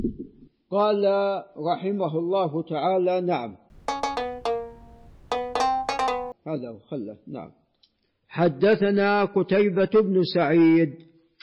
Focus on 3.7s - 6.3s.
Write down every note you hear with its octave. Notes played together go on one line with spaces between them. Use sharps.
C#4
C#4
B3
A#3
B3
B3
C4
C#4
C4
B3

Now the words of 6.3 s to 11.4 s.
هذا خله. نعم. حدثنا قتيبة بن سعيد